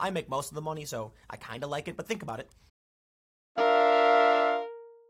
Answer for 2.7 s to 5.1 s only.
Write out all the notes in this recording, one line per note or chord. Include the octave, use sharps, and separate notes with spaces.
D4 F4 A#4 E5 F5